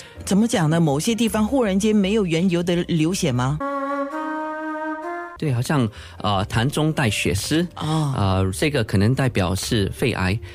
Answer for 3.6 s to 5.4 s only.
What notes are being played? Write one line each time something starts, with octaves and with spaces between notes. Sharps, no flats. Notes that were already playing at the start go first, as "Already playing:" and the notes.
Already playing: C#4
D#4
F4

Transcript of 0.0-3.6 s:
怎么讲呢？某些地方忽然间没有缘由的流血吗？